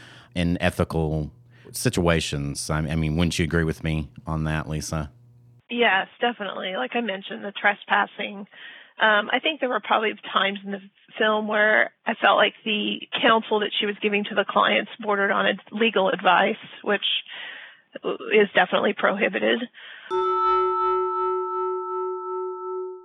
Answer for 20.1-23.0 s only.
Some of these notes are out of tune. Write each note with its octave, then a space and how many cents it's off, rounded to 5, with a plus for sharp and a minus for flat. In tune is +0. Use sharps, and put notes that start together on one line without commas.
F#4 -5 A5 +35 E6 +0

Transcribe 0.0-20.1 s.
and ethical situations. I mean, wouldn't you agree with me on that, Lisa? Yes, definitely. Like I mentioned, the trespassing. Um, I think there were probably times in the film where I felt like the counsel that she was giving to the clients bordered on legal advice, which is definitely prohibited.